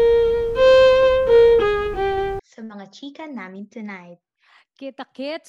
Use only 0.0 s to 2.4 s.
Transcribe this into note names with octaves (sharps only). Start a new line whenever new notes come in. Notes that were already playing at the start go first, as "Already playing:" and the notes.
Already playing: A#4
C5
A#4
G#4
G4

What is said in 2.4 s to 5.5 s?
sa mga chika namin tonight. Kita-kit